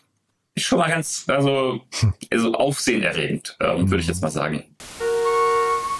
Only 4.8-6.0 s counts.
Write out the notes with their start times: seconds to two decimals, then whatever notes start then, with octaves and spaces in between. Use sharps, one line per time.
5.01 F#4 A#4
5.25 C#6